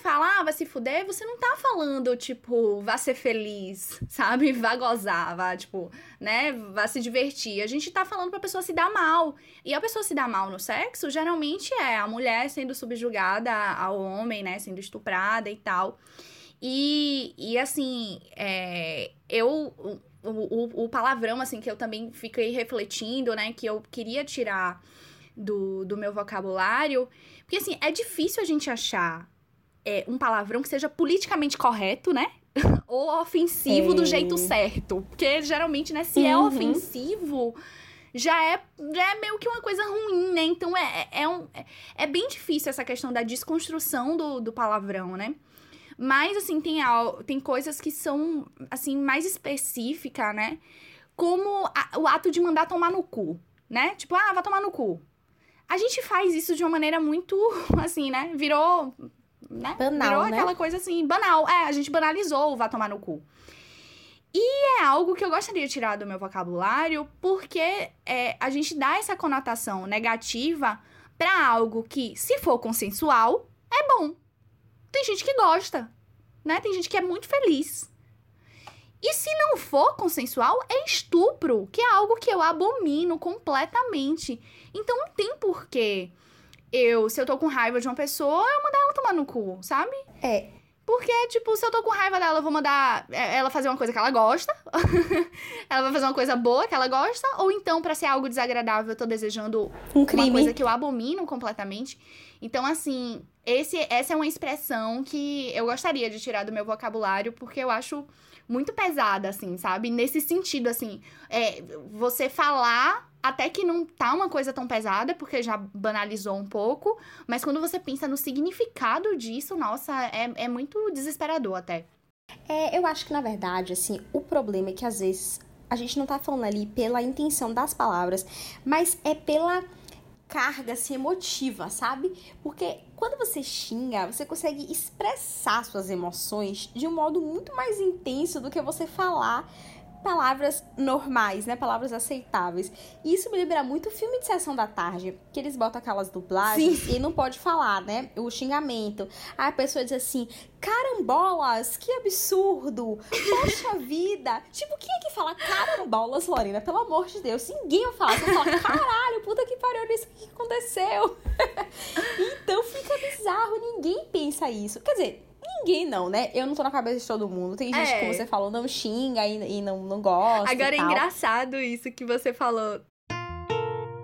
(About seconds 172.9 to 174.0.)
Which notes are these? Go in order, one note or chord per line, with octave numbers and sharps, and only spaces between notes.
A#2 F4
E2
G#2 B2 D3 A4 A#4